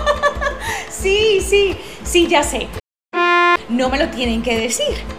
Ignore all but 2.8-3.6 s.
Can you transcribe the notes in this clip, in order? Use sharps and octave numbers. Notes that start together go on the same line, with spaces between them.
F4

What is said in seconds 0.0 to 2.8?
sí, sí, sí, ya sé.